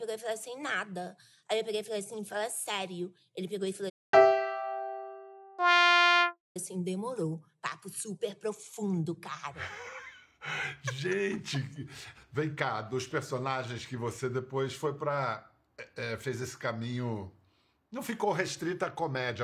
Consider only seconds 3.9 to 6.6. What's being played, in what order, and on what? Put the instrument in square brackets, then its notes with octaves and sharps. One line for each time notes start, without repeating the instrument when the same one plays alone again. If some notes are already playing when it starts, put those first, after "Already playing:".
[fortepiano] G4 E5
[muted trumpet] F4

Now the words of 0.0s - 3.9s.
pegou e falou assim: nada. Aí eu peguei e falei assim: fala sério. Ele pegou e falou